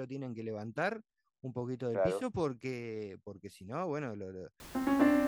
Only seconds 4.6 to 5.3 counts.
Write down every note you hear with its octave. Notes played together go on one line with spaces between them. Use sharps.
C4
C#4
C4 D4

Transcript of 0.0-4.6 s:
lo tienen que levantar un poquito del piso porque, porque si no, bueno, lo,